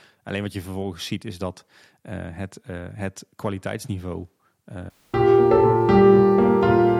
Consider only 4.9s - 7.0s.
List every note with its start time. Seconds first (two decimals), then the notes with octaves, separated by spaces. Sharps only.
5.13 A#2 G4
5.38 A#3
5.51 A4
5.63 A#2
5.88 G3 G4
6.13 A#2
6.38 A#3
6.63 A#2 F4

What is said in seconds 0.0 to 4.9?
Alleen wat je vervolgens ziet is dat uh, het, het kwaliteitsniveau